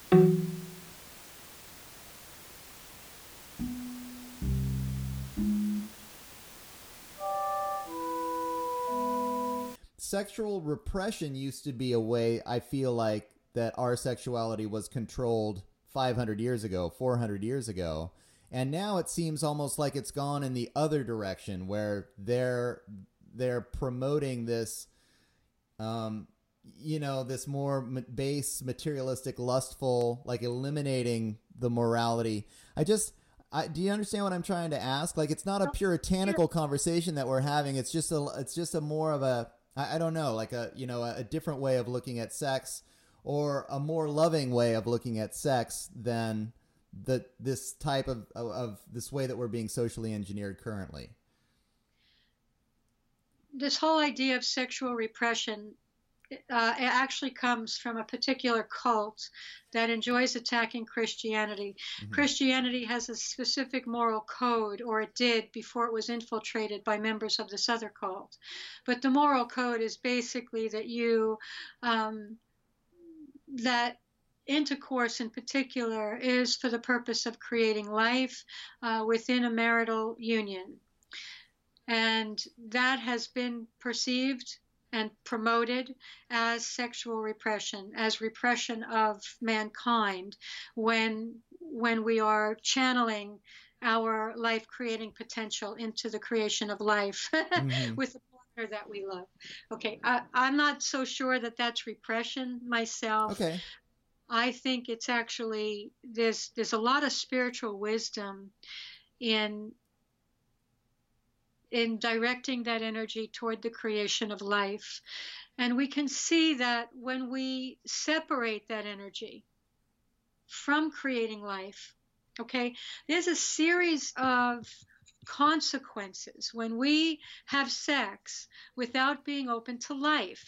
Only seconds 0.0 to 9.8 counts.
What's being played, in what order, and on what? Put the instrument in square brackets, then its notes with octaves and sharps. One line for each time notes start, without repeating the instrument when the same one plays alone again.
[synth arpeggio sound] E3 F#3 F#4
[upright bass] B3
C2
G#3 E4
[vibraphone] C#5 G5 [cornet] D5
[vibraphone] E4 [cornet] B4
[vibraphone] G#3 B3 E5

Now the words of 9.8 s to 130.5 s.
sexual repression used to be a way I feel like that our sexuality was controlled 500 years ago, 400 years ago. And now it seems almost like it's gone in the other direction where they're they're promoting this um you know this more base materialistic lustful like eliminating the morality. I just I, do you understand what I'm trying to ask? Like, it's not a puritanical conversation that we're having. It's just a, it's just a more of a, I, I don't know, like a, you know, a, a, different way of looking at sex, or a more loving way of looking at sex than the this type of, of, of this way that we're being socially engineered currently? This whole idea of sexual repression uh, it actually comes from a particular cult that enjoys attacking Christianity. Mm-hmm. Christianity has a specific moral code, or it did before it was infiltrated by members of this other cult. But the moral code is basically that you, um, that intercourse in particular is for the purpose of creating life uh, within a marital union. And that has been perceived and promoted as sexual repression, as repression of mankind when when we are channeling our life creating potential into the creation of life mm-hmm. with the partner that we love. Okay, I, I'm not so sure that that's repression myself. Okay. I think it's actually there's there's a lot of spiritual wisdom in in directing that energy toward the creation of life. And we can see that when we separate that energy from creating life, okay, there's a series of consequences when we have sex without being open to life.